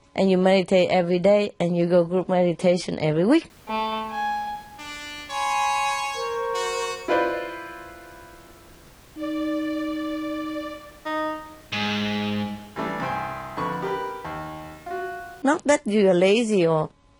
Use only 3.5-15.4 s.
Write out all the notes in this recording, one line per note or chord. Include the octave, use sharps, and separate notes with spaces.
A3
G#5
D4
C#5 G#5 B5 C6
A#4 C5 C#6
F#4
E4 F4 B4 C5 D5
D#4 D5
D#4
G#2
E3 G3 A3 D4
C2 G2 C5 G5 G#5
F2 D3 B4 C#6
G4 A#4 B4 B5
D#2
F4 F#4